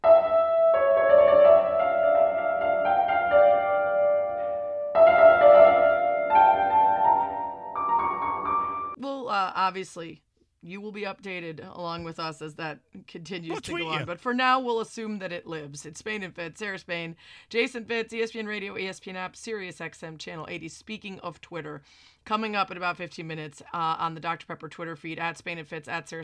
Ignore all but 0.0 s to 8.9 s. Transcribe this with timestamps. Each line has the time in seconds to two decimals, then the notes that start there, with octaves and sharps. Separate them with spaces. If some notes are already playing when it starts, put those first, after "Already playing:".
0.04 E5
0.74 C#5
0.97 C#5
1.09 D5
1.18 C#5
1.28 D5
1.44 E5
1.79 F5
2.03 D5
2.15 E5
2.38 F5
2.61 F5
2.85 G5
3.08 F5
3.31 D5
4.95 E5
5.07 F5
5.18 E5
5.41 D5
5.55 E5
5.64 F5
6.30 A5
6.35 G5
6.70 A5
6.96 A5
7.05 A#5
7.75 D6
7.89 A#5
7.99 C#6
8.22 C#6
8.45 D6